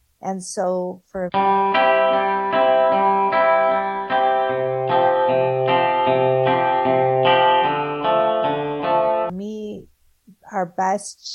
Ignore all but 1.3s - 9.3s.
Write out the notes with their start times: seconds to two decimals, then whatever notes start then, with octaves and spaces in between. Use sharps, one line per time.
1.34 G3
1.74 C4 E4 G4
2.13 G3
2.53 C4 E4 G4
2.92 G3
3.32 C4 E4 G4
3.71 G3
4.10 C4 E4 G4
4.49 C3
4.90 F3 C4 G4
5.29 C3
5.68 F3 C4 G4
6.07 C3
6.46 F3 C4 G4
6.85 C3
7.25 F3 C4 G4
7.65 D3
8.04 F3 A3
8.44 D3
8.83 F3 A3